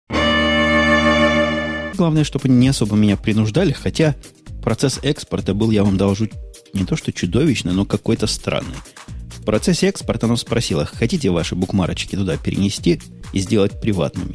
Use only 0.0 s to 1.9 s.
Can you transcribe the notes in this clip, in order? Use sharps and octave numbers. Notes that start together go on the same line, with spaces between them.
D#2 D5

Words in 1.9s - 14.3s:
главное, чтобы не особо меня принуждали, хотя процесс экспорта был, я вам должу, не то что чудовищный, но какой-то странный. В процессе экспорта оно спросило, хотите ваши букмарочки туда перенести и сделать приватными?